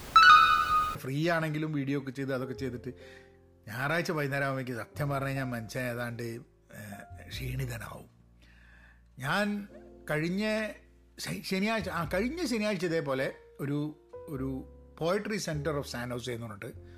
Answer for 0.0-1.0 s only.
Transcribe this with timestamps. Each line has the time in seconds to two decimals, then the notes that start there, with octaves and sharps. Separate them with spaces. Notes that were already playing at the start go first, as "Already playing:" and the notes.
0.16 E6
0.23 F#6
0.29 D#6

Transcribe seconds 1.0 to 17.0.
ഫ്രീ ആണെങ്കിലും വീഡിയോ ഒക്കെ ചെയ്ത് അതൊക്കെ ചെയ്തിട്ട് ഞായറാഴ്ച വൈകുന്നേരം ആകുമ്പോഴേക്ക് സത്യം പറഞ്ഞു കഴിഞ്ഞാൽ മനുഷ്യൻ ഏതാണ്ട് ക്ഷീണിതനാവും. ഞാൻ കഴിഞ്ഞ ശനിയാഴ്ച ആ കഴിഞ്ഞ ശനിയാഴ്ച ഇതേപോലെ ഒരു ഒരു പോയട്രി സെന്റർ ഓഫ് സാനോസ് എന്ന് പറഞ്ഞിട്ട്